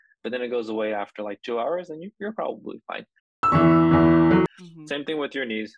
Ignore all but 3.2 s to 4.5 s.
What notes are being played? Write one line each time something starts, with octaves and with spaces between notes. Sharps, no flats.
E6
E2 E3 C#6
E2 E3
F#3